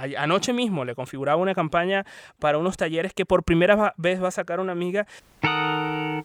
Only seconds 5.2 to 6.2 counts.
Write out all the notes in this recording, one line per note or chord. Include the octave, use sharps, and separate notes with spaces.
D#3 A4 A#4 F#5 D#6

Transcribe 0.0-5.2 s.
Anoche mismo le configuraba una campaña para unos talleres que por primera vez va a sacar una amiga